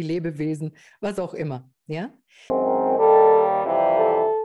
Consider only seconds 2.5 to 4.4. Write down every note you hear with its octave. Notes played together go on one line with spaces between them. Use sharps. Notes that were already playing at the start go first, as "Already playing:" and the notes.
Already playing: F#2 D#3 G#3 C4
A#4
D#2 D#3 G3 A4
F2 C3 E3 G3
A4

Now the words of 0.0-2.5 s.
Lebewesen, was auch immer. Ja?